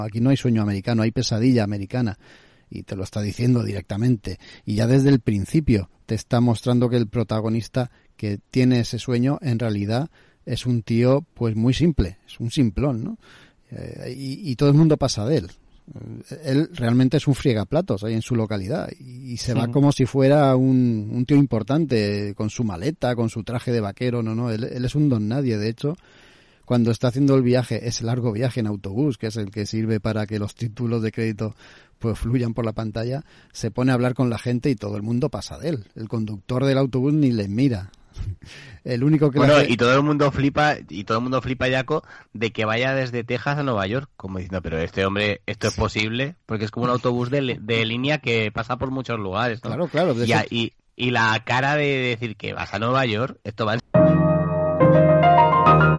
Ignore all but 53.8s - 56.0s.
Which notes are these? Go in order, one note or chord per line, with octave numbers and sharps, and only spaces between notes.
F2 D#3 D#5
F2 D#3 C5
D#5
D#5
F5
A#5
C6
D#2 D#3 D#6
F6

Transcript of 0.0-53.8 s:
Aquí no hay sueño americano, hay pesadilla americana. Y te lo está diciendo directamente. Y ya desde el principio te está mostrando que el protagonista que tiene ese sueño en realidad es un tío pues muy simple, es un simplón, ¿no? Eh, y, y, todo el mundo pasa de él. Él realmente es un friegaplatos ahí en su localidad y, y se sí. va como si fuera un, un, tío importante con su maleta, con su traje de vaquero, no, no, él, él, es un don nadie, de hecho, cuando está haciendo el viaje, ese largo viaje en autobús, que es el que sirve para que los títulos de crédito pues fluyan por la pantalla, se pone a hablar con la gente y todo el mundo pasa de él. El conductor del autobús ni le mira. El único que bueno, hace... y todo el mundo flipa, y todo el mundo flipa, Jaco, de que vaya desde Texas a Nueva York, como diciendo, pero este hombre, esto es posible, porque es como un autobús de, de línea que pasa por muchos lugares, ¿no? Claro, claro. Y, y, y, la cara de decir que vas a Nueva York, esto va en